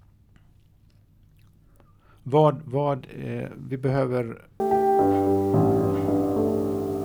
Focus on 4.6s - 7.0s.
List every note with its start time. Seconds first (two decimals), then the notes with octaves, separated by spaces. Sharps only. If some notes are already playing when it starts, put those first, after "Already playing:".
Already playing: A3 G4
4.71 G4
4.99 G2
5.26 G3
5.54 A1
5.81 G2
6.08 G2
6.36 A3